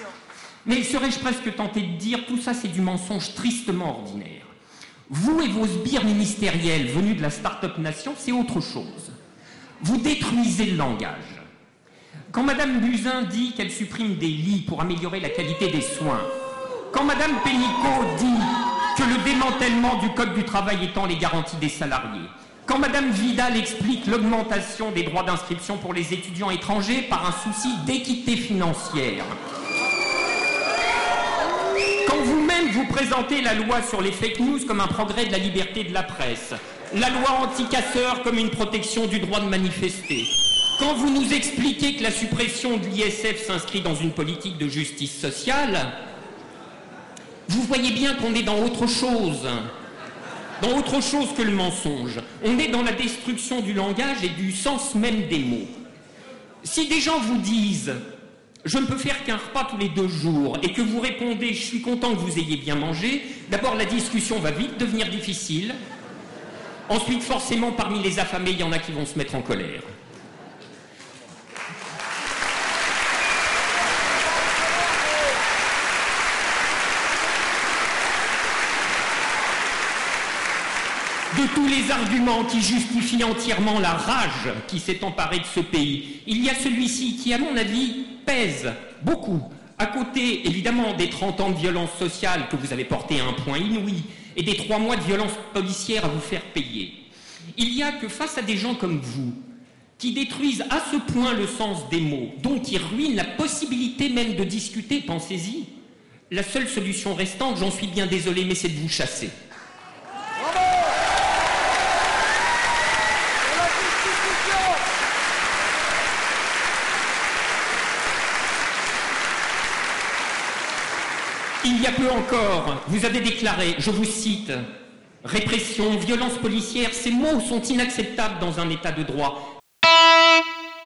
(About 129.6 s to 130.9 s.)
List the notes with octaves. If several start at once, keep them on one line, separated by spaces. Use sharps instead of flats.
E4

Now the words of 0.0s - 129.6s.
Mais serais-je presque tenté de dire tout ça c'est du mensonge tristement ordinaire. Vous et vos sbires ministériels venus de la start-up nation, c'est autre chose. Vous détruisez le langage. Quand Madame Buzyn dit qu'elle supprime des lits pour améliorer la qualité des soins, quand Madame Pénicaud dit que le démantèlement du Code du travail étend les garanties des salariés, quand Madame Vidal explique l'augmentation des droits d'inscription pour les étudiants étrangers par un souci d'équité financière, vous présentez la loi sur les fake news comme un progrès de la liberté de la presse, la loi anti-casseurs comme une protection du droit de manifester, quand vous nous expliquez que la suppression de l'ISF s'inscrit dans une politique de justice sociale, vous voyez bien qu'on est dans autre chose. Dans autre chose que le mensonge. On est dans la destruction du langage et du sens même des mots. Si des gens vous disent je ne peux faire qu'un repas tous les deux jours et que vous répondez je suis content que vous ayez bien mangé, d'abord la discussion va vite devenir difficile. Ensuite, forcément, parmi les affamés, il y en a qui vont se mettre en colère. De tous les arguments qui justifient entièrement la rage qui s'est emparée de ce pays, il y a celui-ci qui, à mon avis, pèse beaucoup, à côté évidemment des 30 ans de violence sociale que vous avez porté à un point inouï et des trois mois de violence policière à vous faire payer. Il y a que face à des gens comme vous, qui détruisent à ce point le sens des mots, dont ils ruinent la possibilité même de discuter, pensez-y, la seule solution restante, j'en suis bien désolé, mais c'est de vous chasser. Il y a peu encore, vous avez déclaré, je vous cite, répression, violence policière, ces mots sont inacceptables dans un État de droit.